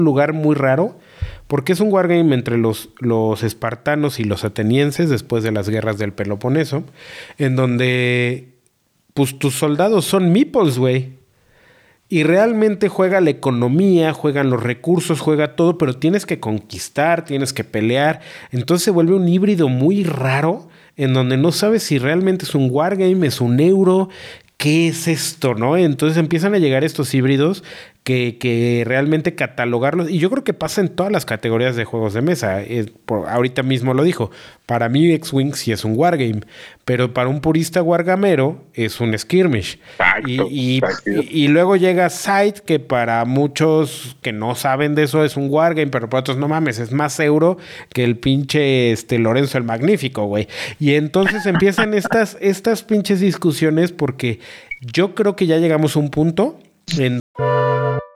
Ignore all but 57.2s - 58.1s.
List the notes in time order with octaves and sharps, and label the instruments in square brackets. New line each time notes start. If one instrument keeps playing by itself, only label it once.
[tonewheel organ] C3 A4 F5 [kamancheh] B4 D5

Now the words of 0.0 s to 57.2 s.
lugar muy raro porque es un wargame entre los, los espartanos y los atenienses después de las guerras del Peloponeso, en donde pues tus soldados son meeples, güey. Y realmente juega la economía, juegan los recursos, juega todo, pero tienes que conquistar, tienes que pelear. Entonces se vuelve un híbrido muy raro en donde no sabes si realmente es un wargame, es un euro, ¿qué es esto? ¿No? Entonces empiezan a llegar estos híbridos que, realmente catalogarlos. Y yo creo que pasa en todas las categorías de juegos de mesa. ahorita mismo lo dijo. Para mí, X-Wing sí es un wargame. Pero para un purista wargamero es un skirmish. y, y, luego llega Sight, que para muchos que no saben de eso es un wargame, pero para otros no mames, es más euro que el pinche este, Lorenzo el Magnífico, güey. Y entonces empiezan estas, estas pinches discusiones porque yo creo que ya llegamos a un punto en